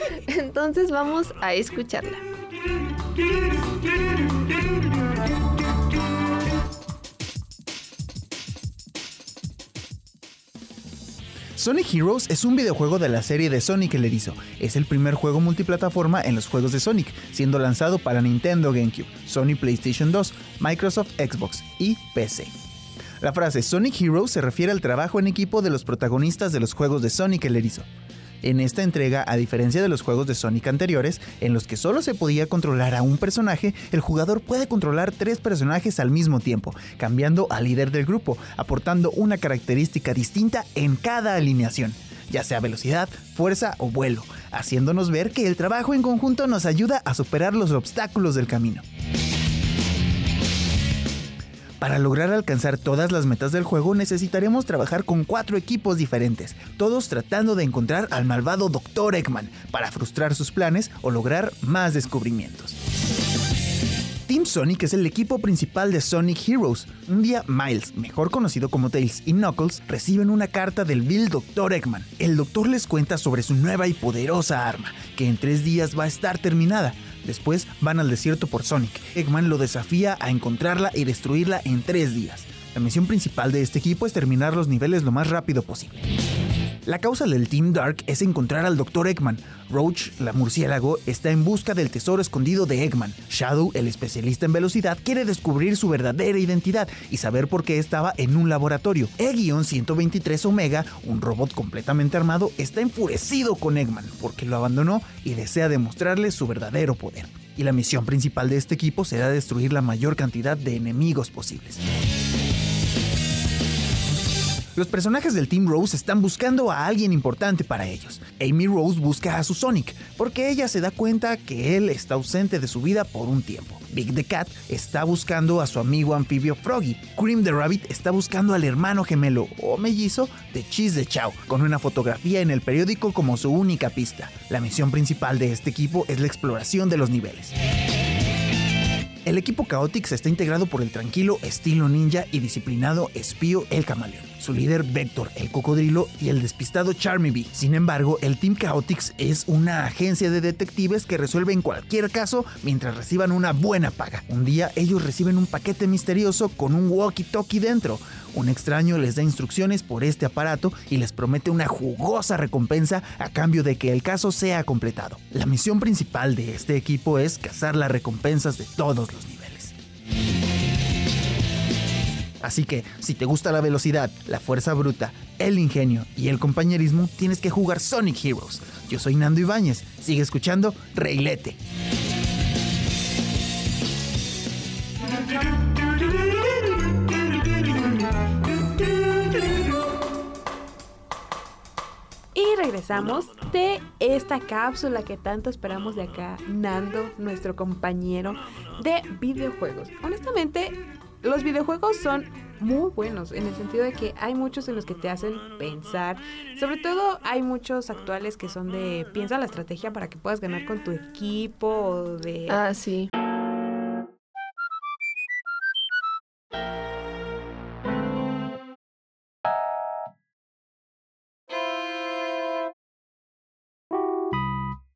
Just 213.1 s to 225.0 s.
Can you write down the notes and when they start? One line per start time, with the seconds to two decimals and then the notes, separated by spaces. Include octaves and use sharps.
213.14 A#2 F#3 A#3 A4
214.35 G5
214.58 F6
214.70 E6
214.82 D6
215.01 D7
215.16 D#7
215.29 B6
215.46 F6
215.61 G6
215.75 G7
215.90 F#6
216.02 E6
216.53 A#1 A#4 E5 G5
217.85 D2 G#3 A3 C4 B4
219.45 D#5 E5 F#5 G#5 A#5 E6
221.50 E4 F4 C5 E5
223.91 E4 F#4 G4
224.32 C2 B5 D#6